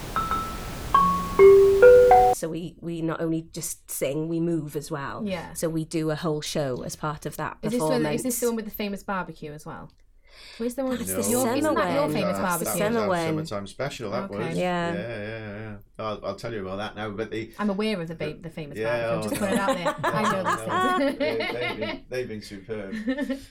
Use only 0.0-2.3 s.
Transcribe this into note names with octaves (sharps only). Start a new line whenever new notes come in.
E6
E6
C#6
G4
B4
F#5